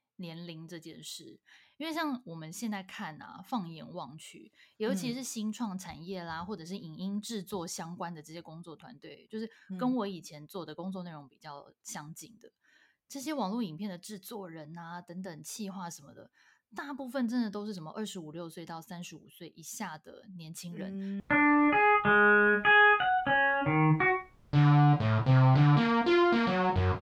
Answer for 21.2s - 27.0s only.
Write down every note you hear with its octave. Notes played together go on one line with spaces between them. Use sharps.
D4
G#4
G#3
G#4
F#5
C#4
D#3
F#4
D3
A2
C3
D3
A#3
F4
A#3
F#3
F#2